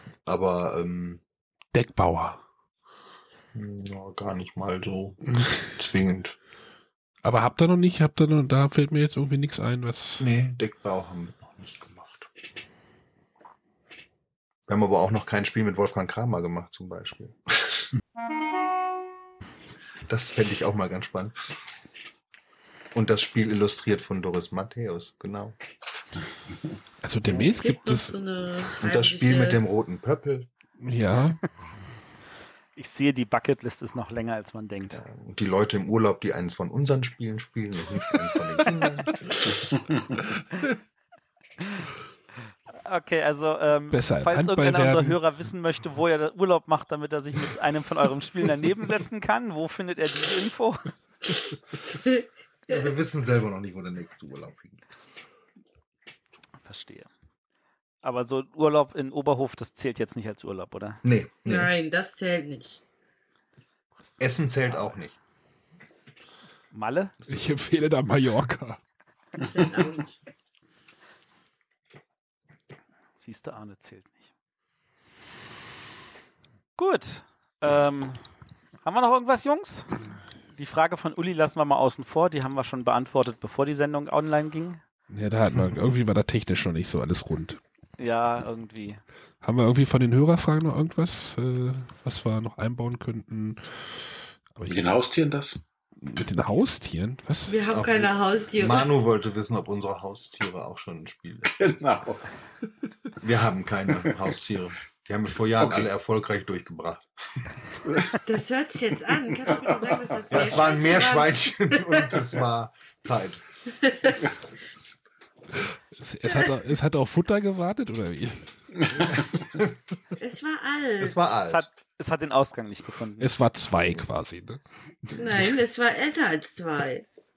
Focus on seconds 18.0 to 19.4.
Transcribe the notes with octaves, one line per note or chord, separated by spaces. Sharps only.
A#3
D#4
D#4
F#4